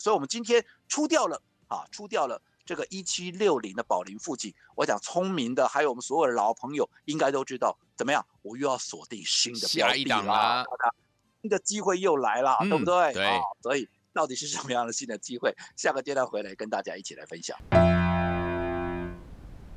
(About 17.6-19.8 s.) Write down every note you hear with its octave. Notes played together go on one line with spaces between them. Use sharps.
F2 E5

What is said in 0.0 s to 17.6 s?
所以，我们今天出掉了啊，出掉了。这个一七六零的宝林富锦，我想聪明的，还有我们所有的老朋友，应该都知道怎么样？我又要锁定新的标的了，新的机会又来了，嗯、对不对？对、哦，所以到底是什么样的新的机会？下个阶段回来跟大家一起来分享。